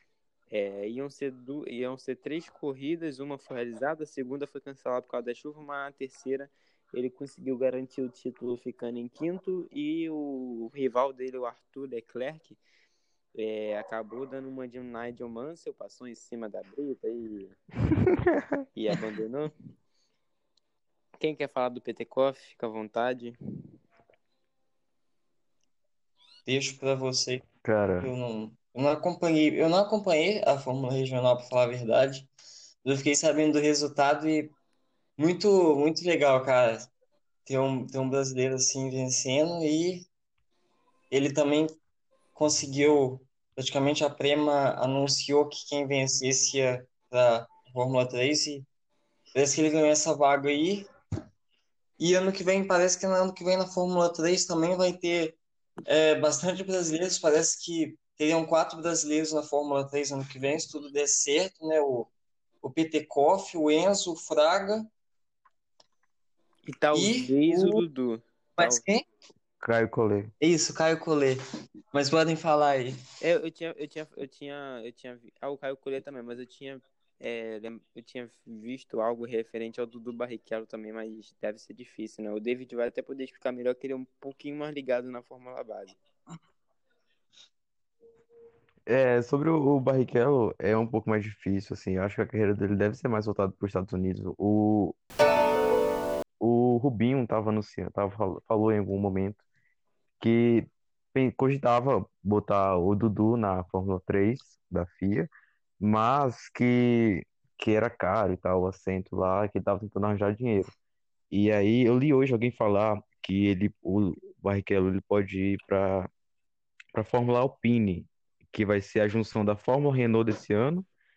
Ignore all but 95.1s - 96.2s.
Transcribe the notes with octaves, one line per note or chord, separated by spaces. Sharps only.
F#3 B3 D4 A4 D5
E5
D5
C5
B4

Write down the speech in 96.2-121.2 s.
o Rubinho estava anunciando, tava, fal- falou em algum momento que cogitava botar o Dudu na Fórmula 3 da FIA, mas que, que era caro e tal, o assento lá, que estava tentando arranjar dinheiro. E aí eu li hoje alguém falar que ele, o Barrichello, ele pode ir para para Fórmula Alpine, que vai ser a junção da Fórmula Renault desse ano